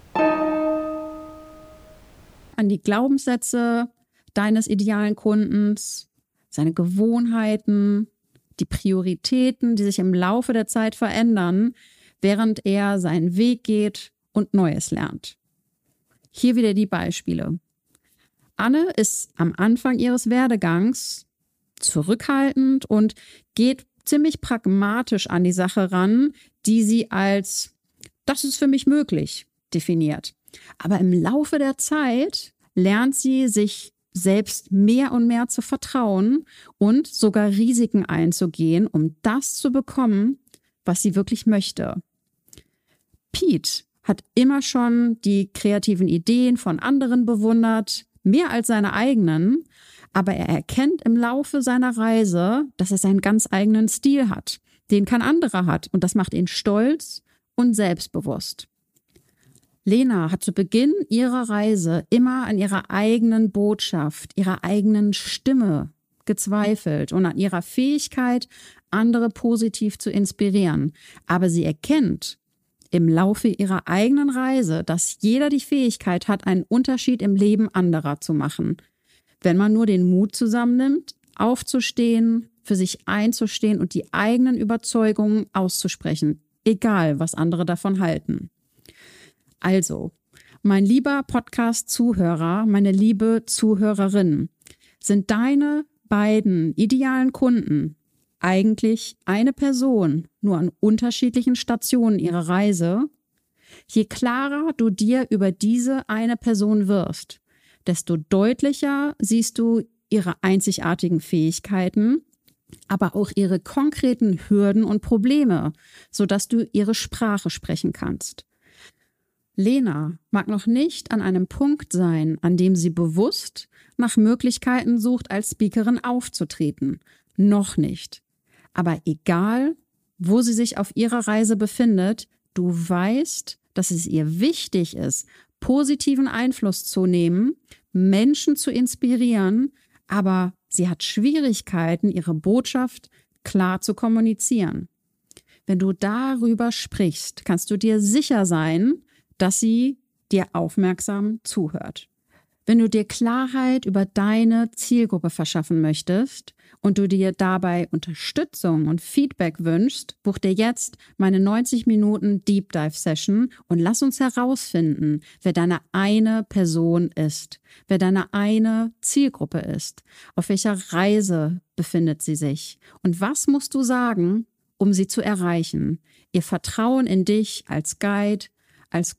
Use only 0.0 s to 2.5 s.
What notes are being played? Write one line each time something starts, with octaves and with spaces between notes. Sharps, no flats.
D#4 A5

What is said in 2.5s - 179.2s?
an die Glaubenssätze deines idealen Kundens, seine Gewohnheiten, die Prioritäten, die sich im Laufe der Zeit verändern, während er seinen Weg geht und Neues lernt. Hier wieder die Beispiele. Anne ist am Anfang ihres Werdegangs zurückhaltend und geht ziemlich pragmatisch an die Sache ran, die sie als das ist für mich möglich definiert. Aber im Laufe der Zeit lernt sie sich selbst mehr und mehr zu vertrauen und sogar Risiken einzugehen, um das zu bekommen, was sie wirklich möchte. Pete hat immer schon die kreativen Ideen von anderen bewundert, mehr als seine eigenen, aber er erkennt im Laufe seiner Reise, dass er seinen ganz eigenen Stil hat, den kein anderer hat, und das macht ihn stolz und selbstbewusst. Lena hat zu Beginn ihrer Reise immer an ihrer eigenen Botschaft, ihrer eigenen Stimme gezweifelt und an ihrer Fähigkeit, andere positiv zu inspirieren. Aber sie erkennt im Laufe ihrer eigenen Reise, dass jeder die Fähigkeit hat, einen Unterschied im Leben anderer zu machen. Wenn man nur den Mut zusammennimmt, aufzustehen, für sich einzustehen und die eigenen Überzeugungen auszusprechen, egal was andere davon halten. Also, mein lieber Podcast-Zuhörer, meine liebe Zuhörerin, sind deine beiden idealen Kunden eigentlich eine Person, nur an unterschiedlichen Stationen ihrer Reise? Je klarer du dir über diese eine Person wirst, desto deutlicher siehst du ihre einzigartigen Fähigkeiten, aber auch ihre konkreten Hürden und Probleme, sodass du ihre Sprache sprechen kannst. Lena mag noch nicht an einem Punkt sein, an dem sie bewusst nach Möglichkeiten sucht, als Speakerin aufzutreten. Noch nicht. Aber egal, wo sie sich auf ihrer Reise befindet, du weißt, dass es ihr wichtig ist, positiven Einfluss zu nehmen, Menschen zu inspirieren, aber sie hat Schwierigkeiten, ihre Botschaft klar zu kommunizieren. Wenn du darüber sprichst, kannst du dir sicher sein, dass sie dir aufmerksam zuhört. Wenn du dir Klarheit über deine Zielgruppe verschaffen möchtest und du dir dabei Unterstützung und Feedback wünschst, buch dir jetzt meine 90 Minuten Deep Dive Session und lass uns herausfinden, wer deine eine Person ist, wer deine eine Zielgruppe ist, auf welcher Reise befindet sie sich und was musst du sagen, um sie zu erreichen. Ihr Vertrauen in dich als Guide, als